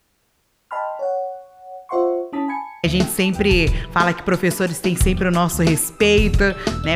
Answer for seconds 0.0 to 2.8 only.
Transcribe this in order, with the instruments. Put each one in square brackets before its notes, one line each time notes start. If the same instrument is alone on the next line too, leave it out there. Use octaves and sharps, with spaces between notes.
[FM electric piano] D#5 G5 A5 B5 C6 F6
C#5 F#5
F4 C5 E5 F#5 C6 C#6
C#4 E4 A5 D#6 B6
G#5 A5 B5 G#6 C#7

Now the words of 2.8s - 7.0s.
A gente sempre fala que professores têm sempre o nosso respeito, né?